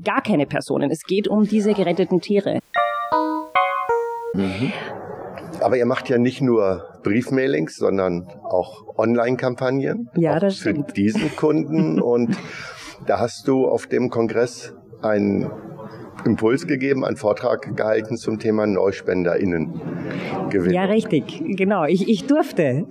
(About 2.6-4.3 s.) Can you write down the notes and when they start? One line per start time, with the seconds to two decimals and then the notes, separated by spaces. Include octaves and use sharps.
2.74 D5 F5 A#6
3.12 D#4 B4
3.55 C#5 F#5 C6 C#6 D#6
3.89 A#4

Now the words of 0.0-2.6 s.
gar keine Personen. Es geht um diese geretteten Tiere.